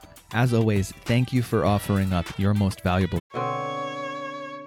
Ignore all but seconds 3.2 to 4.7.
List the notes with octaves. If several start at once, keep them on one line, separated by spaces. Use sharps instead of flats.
B2 D3 C4 C#5